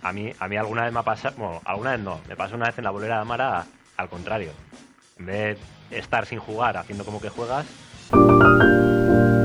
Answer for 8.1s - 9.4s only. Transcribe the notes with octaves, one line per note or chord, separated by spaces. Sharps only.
A#2 G3 D4 F4 D6
D6
F6
D#6
A#2 G3 D4 F4 G6
A#2 G3 D4 F4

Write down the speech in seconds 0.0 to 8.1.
A mí, a mí alguna vez me ha pasado, bueno, alguna vez no, me pasó una vez en la bolera de Amara al contrario. En vez de estar sin jugar, haciendo como que juegas,